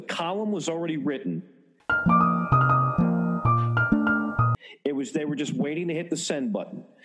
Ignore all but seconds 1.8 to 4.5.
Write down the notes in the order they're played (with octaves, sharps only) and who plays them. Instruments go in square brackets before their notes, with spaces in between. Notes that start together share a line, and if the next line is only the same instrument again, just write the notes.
[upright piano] F6
[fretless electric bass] F3 A#3 [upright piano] D6
[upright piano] D#6
[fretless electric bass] C3 [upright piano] D#6
[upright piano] F6
D#6
[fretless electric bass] F3 A#3
[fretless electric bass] A#2 [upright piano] D6
[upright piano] F6
[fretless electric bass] A3 D4
[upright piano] F6
[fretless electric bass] A#2 [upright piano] D#6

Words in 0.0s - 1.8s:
column was already written